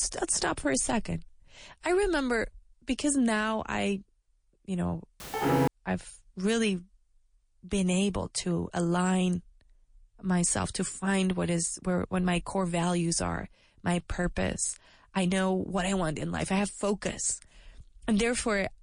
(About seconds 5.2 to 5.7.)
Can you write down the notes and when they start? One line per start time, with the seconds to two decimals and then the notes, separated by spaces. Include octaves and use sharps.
5.34 A4
5.41 F2 C#3 E3 G#4 A#4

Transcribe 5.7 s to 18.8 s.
I've really been able to align myself to find what is where, what my core values are, my purpose. I know what I want in life. I have focus. And therefore,